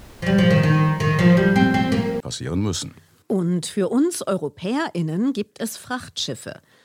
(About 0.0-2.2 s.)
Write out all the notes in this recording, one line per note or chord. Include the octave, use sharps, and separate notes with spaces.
F3
G3
F3
D#3
D#3
D#3
F3
G3
C4
C4
A#3